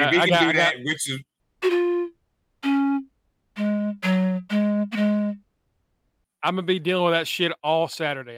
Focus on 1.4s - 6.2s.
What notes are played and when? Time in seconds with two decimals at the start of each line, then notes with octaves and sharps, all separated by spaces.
1.63 F#4
1.70 F4
2.63 C#4
3.57 G#3
4.03 F#3
4.50 G#3
4.92 A#3
4.96 G#3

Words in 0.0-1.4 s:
got- we I can got- do I that. Which is